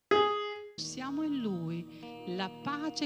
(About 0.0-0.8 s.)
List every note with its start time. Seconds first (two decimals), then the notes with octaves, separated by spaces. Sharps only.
0.11 G#4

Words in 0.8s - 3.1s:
siamo in Lui, la pace